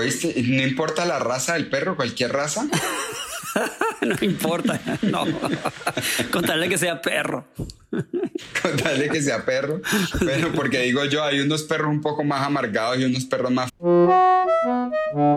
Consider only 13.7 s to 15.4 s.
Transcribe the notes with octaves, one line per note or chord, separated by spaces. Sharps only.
F3
F#4
E5
B3
D#5
D3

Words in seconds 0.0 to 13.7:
Oíste, no importa la raza del perro, cualquier raza. no importa, no. Contarle que sea perro. Contarle que sea perro. Pero porque digo yo, hay unos perros un poco más amargados y unos perros más